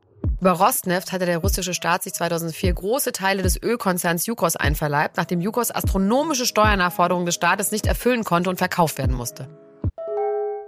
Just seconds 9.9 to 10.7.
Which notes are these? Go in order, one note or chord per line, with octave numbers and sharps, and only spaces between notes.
E5
G#4
G5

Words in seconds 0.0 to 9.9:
Über Rosneft hatte der russische Staat sich 2004 große Teile des Ölkonzerns Yukos einverleibt, nachdem Yukos astronomische Steuernachforderungen des Staates nicht erfüllen konnte und verkauft werden musste.